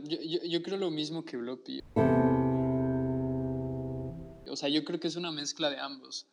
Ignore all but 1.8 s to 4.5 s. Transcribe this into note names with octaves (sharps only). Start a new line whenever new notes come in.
E2 C3 E4 A4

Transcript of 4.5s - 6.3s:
O sea, yo creo que es una mezcla de ambos.